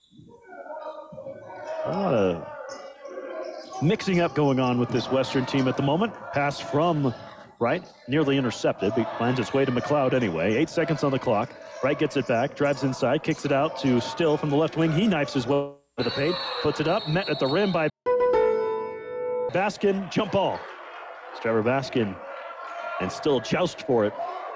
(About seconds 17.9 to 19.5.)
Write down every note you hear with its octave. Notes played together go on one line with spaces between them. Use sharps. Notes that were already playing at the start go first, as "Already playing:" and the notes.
B4
B4
A4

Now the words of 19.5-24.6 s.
Baskin. Jump ball. It's Trevor Baskin and Still joust for it.